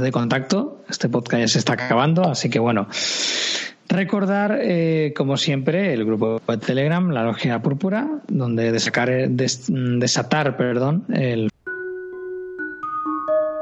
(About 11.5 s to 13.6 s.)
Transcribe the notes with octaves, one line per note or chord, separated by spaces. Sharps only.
F#4 F#6
F#4
D#4 F#6
D#6
D#4 C#6
D#5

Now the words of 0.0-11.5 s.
de contacto. Este podcast ya se está acabando, así que bueno, recordar, eh, como siempre, el grupo de Telegram, la Logia Púrpura, donde desatar perdón, el